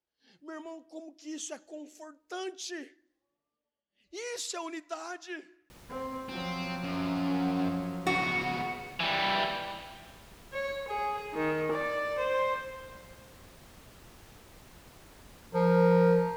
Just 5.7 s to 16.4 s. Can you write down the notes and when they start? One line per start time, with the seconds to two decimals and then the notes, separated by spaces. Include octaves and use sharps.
5.89 C4
6.29 F3 F#3 C4
6.84 F#2
8.07 C#3 B3 F#4
9.00 E3 G3
10.53 C#5
10.88 G#4
11.34 D#3
11.72 D5
12.18 C5
15.54 F3 A#4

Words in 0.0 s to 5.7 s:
meu irmão, como que isso é confortante, isso é unidade.